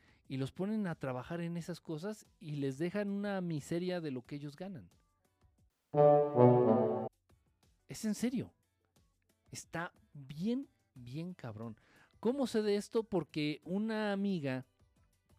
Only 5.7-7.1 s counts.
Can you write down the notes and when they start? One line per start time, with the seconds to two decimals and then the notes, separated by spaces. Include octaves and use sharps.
5.94 D3
6.36 B2
6.64 A2